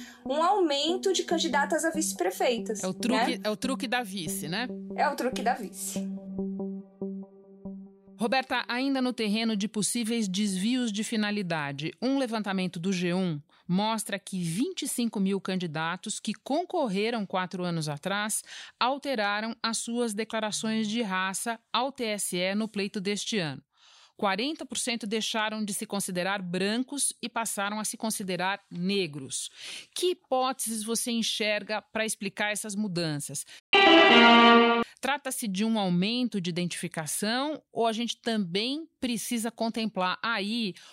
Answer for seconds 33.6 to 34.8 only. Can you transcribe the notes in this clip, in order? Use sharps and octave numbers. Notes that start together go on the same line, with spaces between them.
G4
E4
G4
A#3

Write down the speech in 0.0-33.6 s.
um aumento de candidatas a vice-prefeitas. É o truque, né? é o truque da vice, né? É o truque da vice. Roberta, ainda no terreno de possíveis desvios de finalidade, um levantamento do G1 mostra que 25 mil candidatos que concorreram quatro anos atrás alteraram as suas declarações de raça ao TSE no pleito deste ano. 40% deixaram de se considerar brancos e passaram a se considerar negros. Que hipóteses você enxerga para explicar essas mudanças?